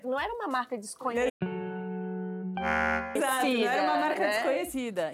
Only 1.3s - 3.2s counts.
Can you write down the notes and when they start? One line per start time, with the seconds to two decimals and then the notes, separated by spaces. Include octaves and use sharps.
1.42 F#3 A4
2.57 D#2 G5